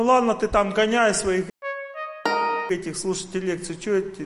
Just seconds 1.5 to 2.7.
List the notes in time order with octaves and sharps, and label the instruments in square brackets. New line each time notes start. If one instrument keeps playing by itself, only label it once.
[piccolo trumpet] C#5
D#5
[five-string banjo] A#4 [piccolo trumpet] D#5